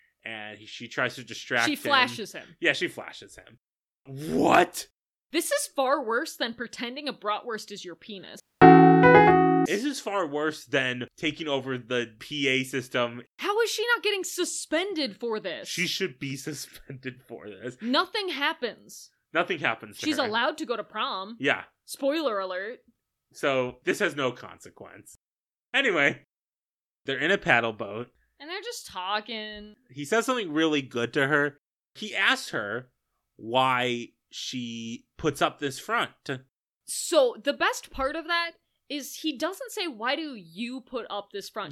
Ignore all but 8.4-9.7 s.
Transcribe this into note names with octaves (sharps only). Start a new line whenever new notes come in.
E3 C#4 E4 F#4
B4
G#4
F#4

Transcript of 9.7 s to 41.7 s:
This is far worse than taking over the PA system. How is she not getting suspended for this? She should be suspended for this. Nothing happens. Nothing happens She's her. allowed to go to prom. Yeah. Spoiler alert. So this has no consequence. Anyway, they're in a paddle boat. And they're just talking. He says something really good to her. He asks her why she puts up this front. So the best part of that is he doesn't say, Why do you put up this front?